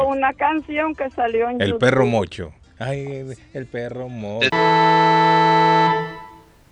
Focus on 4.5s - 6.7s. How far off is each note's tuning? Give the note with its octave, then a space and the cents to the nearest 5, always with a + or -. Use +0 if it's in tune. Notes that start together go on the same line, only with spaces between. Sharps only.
E3 -10 A4 +5 B5 +0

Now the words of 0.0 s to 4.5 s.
con una canción que salió en El YouTube. perro mocho. Ay, el perro mocho.